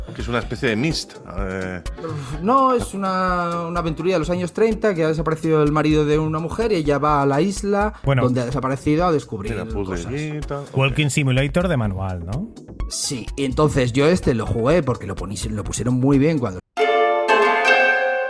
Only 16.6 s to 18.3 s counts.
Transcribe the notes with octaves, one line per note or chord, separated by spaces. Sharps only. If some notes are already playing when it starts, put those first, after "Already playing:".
F4 A4 D5
A3 G#4 C5 A5
B3 F4
C5 C#5 F#5 G5